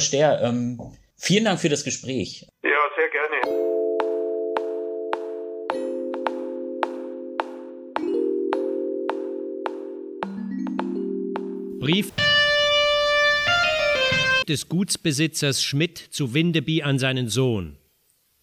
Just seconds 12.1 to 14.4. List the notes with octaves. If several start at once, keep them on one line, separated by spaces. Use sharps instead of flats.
D5
F5
D#5
D5
C5
C5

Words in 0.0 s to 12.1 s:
Ster, ähm, vielen Dank für das Gespräch. Ja, sehr Brief